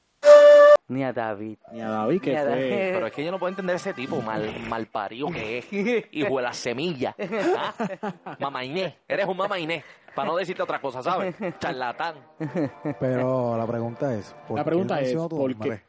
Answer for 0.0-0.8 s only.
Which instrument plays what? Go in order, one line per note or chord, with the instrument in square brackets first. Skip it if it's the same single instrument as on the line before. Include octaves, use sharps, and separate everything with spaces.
[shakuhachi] D5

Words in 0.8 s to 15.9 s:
Ni a David. Ni a David, que Ni a fue... David. Pero es que yo no puedo entender ese tipo mal, mal parido que es. Hijo de la semilla. ¿Ah? Mamá Inés. Eres un mamá Inés. Para no decirte otra cosa, ¿sabes? Charlatán. Pero la pregunta es, ¿por La pregunta qué es, ¿por nombre?